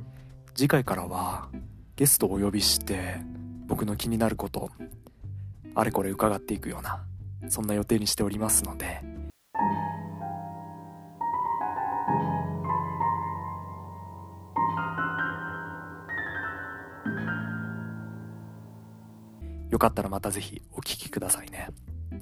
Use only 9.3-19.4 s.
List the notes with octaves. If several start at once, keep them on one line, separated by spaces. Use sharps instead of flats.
A5
G2 E3 G#3 G#5 A#5
F5 G5
A#5
B5
A#5 C6
F#5 G#5
G5 A5
G#5 A#5
F#2 C#3 E3 G#3 G#5 A#5
C6
A5 B5
A#5 C6
G2 E3 G3 A#5 C6
D#6 F6
E6 F#6
F6 G6
A#6
A6
G#6
G6
E6 F#6
A2 E3 G3 G6
G#6
F6 G6